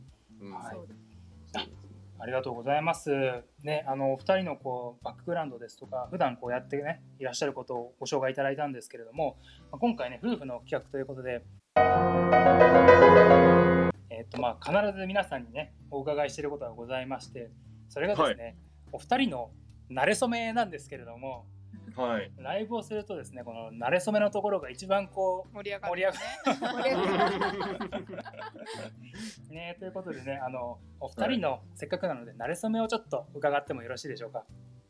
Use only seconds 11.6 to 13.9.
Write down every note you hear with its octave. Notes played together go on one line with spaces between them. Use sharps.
F#1 D#5 F#5
F3
F3
F#1 D#5 F#5
C#5 F5
F2
B4 D#5
F#1 C#5 F5
F2 B4 D#5
G#4 B4
F3
B4 D#5
F2 C#5 F5
F3
F3